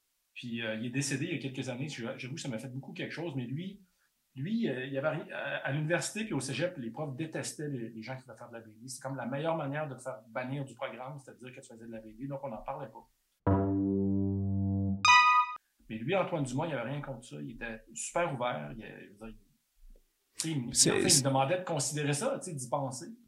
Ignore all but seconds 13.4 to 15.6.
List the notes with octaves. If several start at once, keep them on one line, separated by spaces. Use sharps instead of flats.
G2
B5 D#6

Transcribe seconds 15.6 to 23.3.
Mais lui, Antoine Dumas, il n'y avait rien contre ça. Il était super ouvert. Il, il, me demandait de considérer ça, d'y penser.